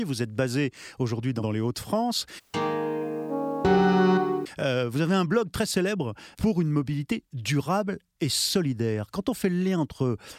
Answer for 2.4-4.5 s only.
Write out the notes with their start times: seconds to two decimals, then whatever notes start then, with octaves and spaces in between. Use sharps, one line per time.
2.54 D#3 G#3 A#3
3.30 C#4
3.65 D3 F#3 G4
3.93 F#4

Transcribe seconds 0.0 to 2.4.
Vous êtes basé aujourd'hui dans les Hauts-de-France.